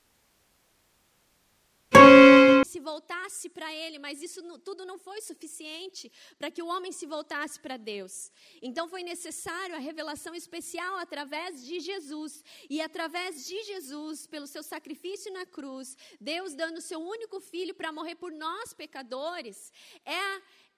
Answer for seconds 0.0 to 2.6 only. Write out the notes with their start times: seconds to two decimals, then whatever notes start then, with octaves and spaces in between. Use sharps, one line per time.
1.95 C#4 C5 C#5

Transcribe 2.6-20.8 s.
se voltasse para Ele, mas isso não, tudo não foi suficiente para que o homem se voltasse para Deus. Então foi necessário a revelação especial através de Jesus. E através de Jesus, pelo seu sacrifício na cruz, Deus dando o seu único filho para morrer por nós, pecadores, é